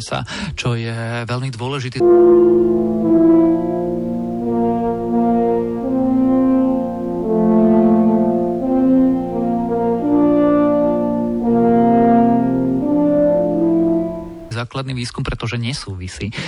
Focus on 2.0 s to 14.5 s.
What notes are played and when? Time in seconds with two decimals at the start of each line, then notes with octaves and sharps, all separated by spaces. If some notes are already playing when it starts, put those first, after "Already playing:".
Already playing: A2 E3 F4
3.01 A#2 F3 E4
4.42 A#2 F3 A#3
5.12 A#3
5.82 A#2 F3 C4
7.21 A#2 F3 A3
8.61 A#2 F3 C4
9.32 A#3
9.67 A#3
10.01 A#2 F3 D4
11.41 C3 F3 A#3
12.82 A2 F3 D4
13.52 E4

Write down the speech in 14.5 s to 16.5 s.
základný výskum, pretože nesúvisí